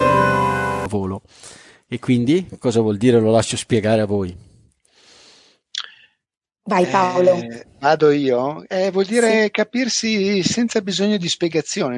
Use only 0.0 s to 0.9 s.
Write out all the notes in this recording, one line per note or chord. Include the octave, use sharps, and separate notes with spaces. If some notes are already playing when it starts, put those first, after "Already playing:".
Already playing: E2 C3 F3 D4 B4 C5
G3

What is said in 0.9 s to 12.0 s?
volo. E quindi cosa vuol dire? Lo lascio spiegare a voi. Vai Paolo. Eh, vado io? Eh, vuol dire capirsi senza bisogno di spiegazione.